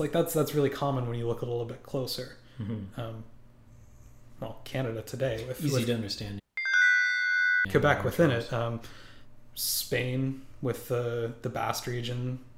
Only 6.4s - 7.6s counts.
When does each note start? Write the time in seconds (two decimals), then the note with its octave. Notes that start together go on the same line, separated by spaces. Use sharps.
6.57 C7
6.65 G6
6.74 F#6
6.82 B6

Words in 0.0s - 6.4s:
Like that's that's really common when you look a little bit closer. Mhm. Um, well, Canada today with, Easy with to understand.